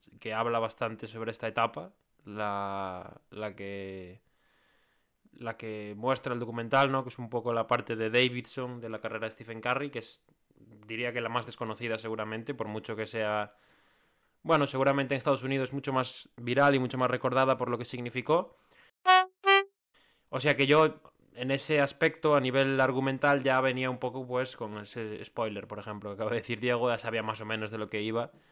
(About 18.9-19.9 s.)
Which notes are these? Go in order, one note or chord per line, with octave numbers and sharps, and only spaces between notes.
F#4
G4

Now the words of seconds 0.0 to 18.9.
que habla bastante sobre esta etapa. La, la que. La que muestra el documental, ¿no? Que es un poco la parte de Davidson de la carrera de Stephen Curry, que es. Diría que la más desconocida seguramente, por mucho que sea. Bueno, seguramente en Estados Unidos mucho más viral y mucho más recordada por lo que significó.